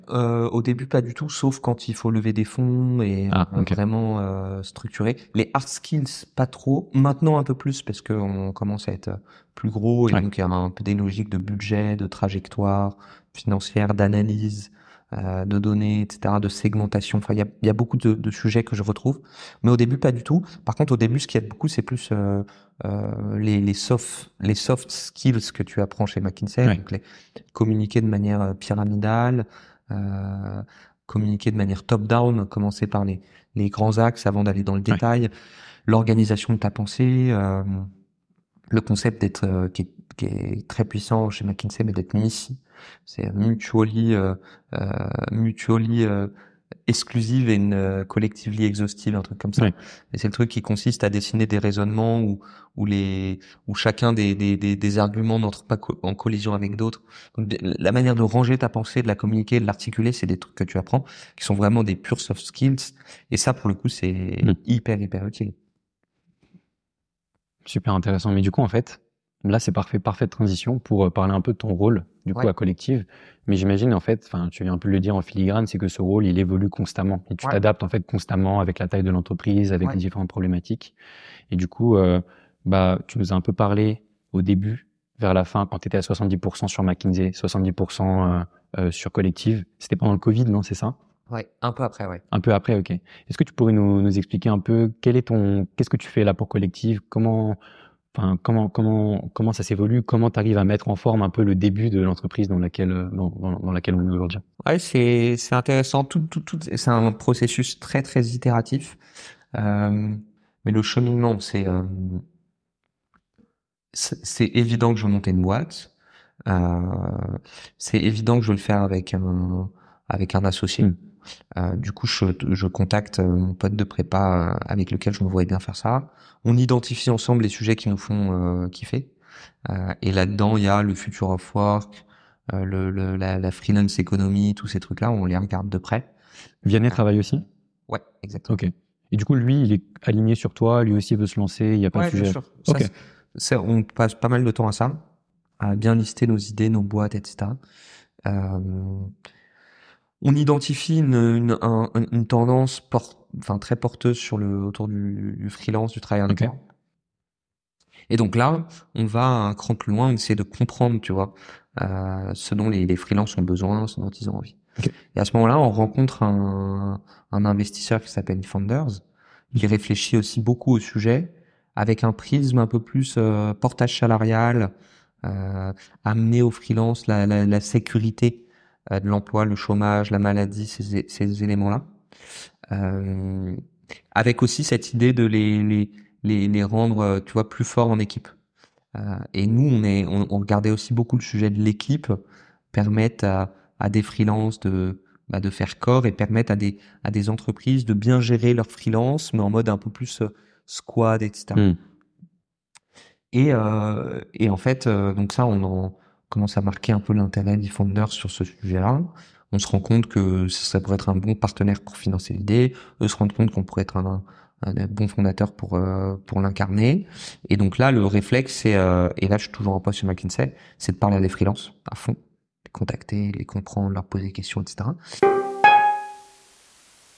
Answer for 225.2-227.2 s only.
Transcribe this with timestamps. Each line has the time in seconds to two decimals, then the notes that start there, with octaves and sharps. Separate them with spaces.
225.23 G4
225.64 G#5